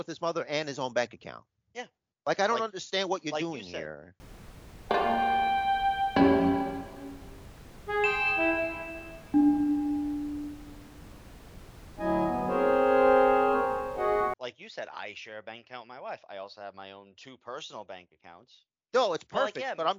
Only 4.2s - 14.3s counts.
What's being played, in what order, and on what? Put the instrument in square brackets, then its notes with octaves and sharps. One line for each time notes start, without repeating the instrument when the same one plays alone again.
[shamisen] A#3 F4 [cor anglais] G5
[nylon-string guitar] C#4 G4 [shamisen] E4
[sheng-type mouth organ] G#4
[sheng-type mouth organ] G5 C6 [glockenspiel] E7
[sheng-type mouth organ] E4
[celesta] D4
[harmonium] D2 F#3 E4 D#5 G#5
B3
C4 G#4 A#4 C5 C#5
F#4 G#4 D#5 F#5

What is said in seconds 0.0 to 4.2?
his mother and his own bank account. Yeah. Like I don't Like- understand what you're like you doing said. here.